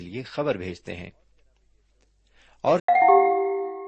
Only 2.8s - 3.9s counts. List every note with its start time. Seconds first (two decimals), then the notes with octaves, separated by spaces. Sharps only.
2.88 F5
2.95 F#5
3.02 E4
3.08 G4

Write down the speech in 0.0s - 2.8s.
لیے خبر بھیجتے ہیں۔ اور